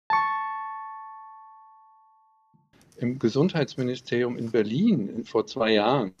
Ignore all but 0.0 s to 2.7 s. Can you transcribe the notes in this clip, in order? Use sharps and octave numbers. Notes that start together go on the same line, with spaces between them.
A5 C#6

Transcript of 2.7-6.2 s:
im Gesundheitsministerium in Berlin vor zwei Jahren.